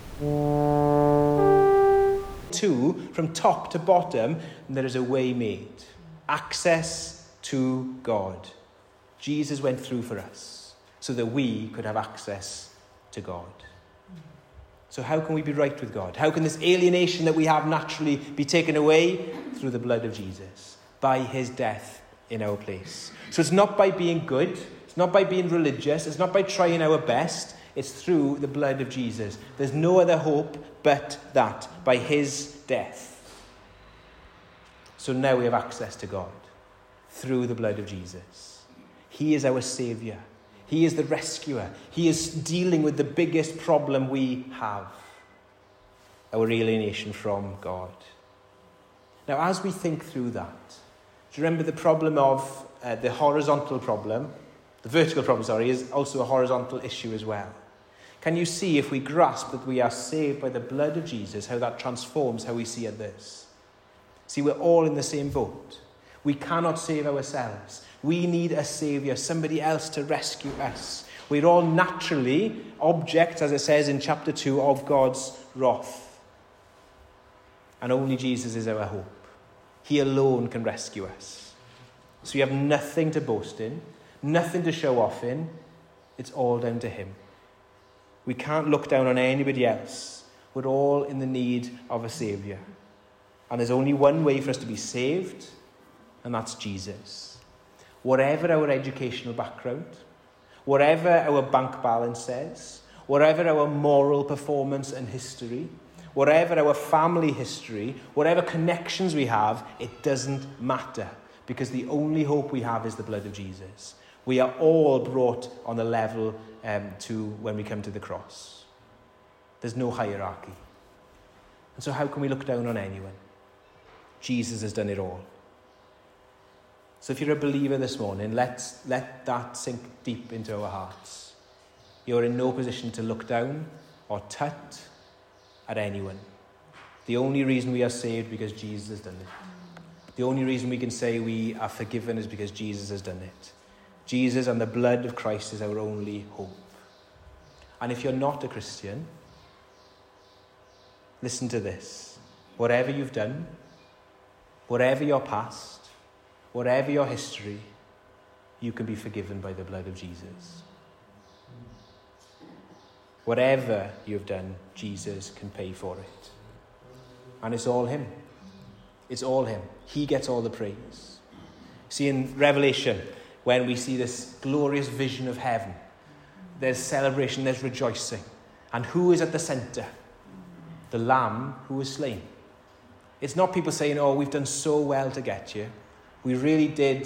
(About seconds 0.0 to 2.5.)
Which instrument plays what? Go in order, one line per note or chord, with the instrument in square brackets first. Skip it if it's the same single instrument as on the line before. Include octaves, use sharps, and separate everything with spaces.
[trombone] D3
[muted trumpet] G4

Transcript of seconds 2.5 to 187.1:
two from top to bottom, and there is a way made. Access to God. Jesus went through for us so that we could have access to God. So, how can we be right with God? How can this alienation that we have naturally be taken away? Through the blood of Jesus, by his death in our place. So, it's not by being good, it's not by being religious, it's not by trying our best, it's through the blood of Jesus. There's no other hope but that, by his death. So now we have access to God through the blood of Jesus. He is our Saviour. He is the rescuer. He is dealing with the biggest problem we have our alienation from God. Now, as we think through that, do you remember the problem of uh, the horizontal problem? The vertical problem, sorry, is also a horizontal issue as well. Can you see, if we grasp that we are saved by the blood of Jesus, how that transforms how we see others? See, we're all in the same boat. We cannot save ourselves. We need a Saviour, somebody else to rescue us. We're all naturally objects, as it says in chapter 2, of God's wrath. And only Jesus is our hope. He alone can rescue us. So we have nothing to boast in, nothing to show off in. It's all down to Him. We can't look down on anybody else. We're all in the need of a Saviour. And there's only one way for us to be saved and that's Jesus. Whatever our educational background, whatever our bank balance says, whatever our moral performance and history, whatever our family history, whatever connections we have, it doesn't matter because the only hope we have is the blood of Jesus. We are all brought on a level um, to when we come to the cross. There's no hierarchy. And so, how can we look down on anyone? Jesus has done it all. So, if you're a believer this morning, let's let that sink deep into our hearts. You're in no position to look down or tut at anyone. The only reason we are saved because Jesus has done it. The only reason we can say we are forgiven is because Jesus has done it. Jesus and the blood of Christ is our only hope. And if you're not a Christian, listen to this. Whatever you've done, whatever your past, whatever your history, you can be forgiven by the blood of Jesus. Whatever you've done, Jesus can pay for it. And it's all Him. It's all Him. He gets all the praise. See, in Revelation, when we see this glorious vision of heaven, there's celebration, there's rejoicing. And who is at the center? The Lamb who was slain. It's not people saying, oh, we've done so well to get you. We really did